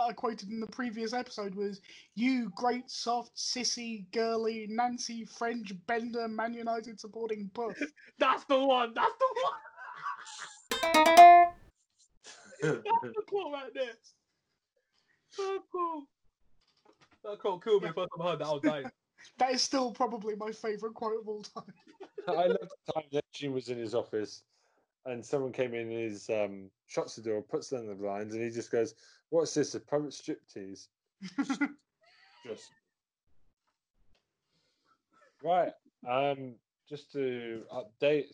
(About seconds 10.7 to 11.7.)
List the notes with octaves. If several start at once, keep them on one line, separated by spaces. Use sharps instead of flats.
C5
E4
D#4
E4
F4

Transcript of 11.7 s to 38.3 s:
That's the quote right there. So cool. That quote killed me first time I heard that. I was dying. That is still probably my favourite quote of all time. I love the time that Gene was in his office and someone came in and his um, shuts the door, puts down the blinds, and he just goes, What's this? A private striptease? just right. Um, just to update,